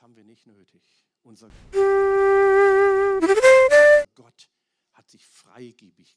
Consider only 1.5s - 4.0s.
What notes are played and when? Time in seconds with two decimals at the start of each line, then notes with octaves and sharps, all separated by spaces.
1.74 G4
3.21 E4
3.27 G4
3.36 A4
3.42 C5
3.70 D5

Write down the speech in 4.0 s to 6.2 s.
Gott hat sich freigebig